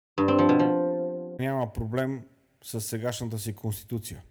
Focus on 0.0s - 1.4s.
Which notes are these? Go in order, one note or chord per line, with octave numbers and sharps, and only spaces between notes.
G2
C4
F3
B2
F3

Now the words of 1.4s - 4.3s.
няма проблем с сегашната си конституция,